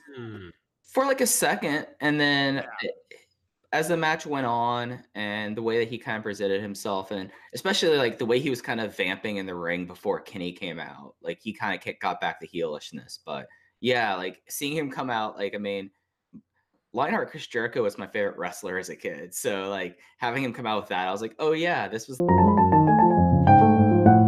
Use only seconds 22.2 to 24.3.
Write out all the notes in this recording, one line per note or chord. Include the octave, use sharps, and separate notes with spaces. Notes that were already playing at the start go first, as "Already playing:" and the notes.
Already playing: F3
F#2 A#5
G#3 A5
B5
F#2 A5
D#3 A5
A3 G#5
F3 A5
G#5
F2
C#3
G#2 G5
A3
G#2
F3
A2 F#5